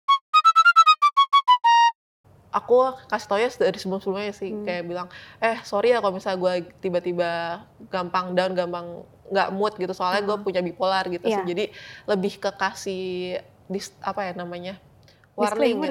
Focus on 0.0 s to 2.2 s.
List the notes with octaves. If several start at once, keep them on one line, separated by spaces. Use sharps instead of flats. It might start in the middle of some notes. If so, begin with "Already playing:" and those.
C#6
D#6
E6
E6
F6
E6
D#6
D6
C#6
C#6
B5
A#5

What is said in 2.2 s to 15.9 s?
aku kasih tau ya dari sebelum-sebelumnya sih Hmm. kayak bilang eh sorry ya kalau misalnya gue tiba-tiba gampang down, gampang nggak mood gitu soalnya gue Hmm. punya bipolar gitu sih. Iya. Jadi lebih ke kasih dis, apa ya namanya warning Disclaimer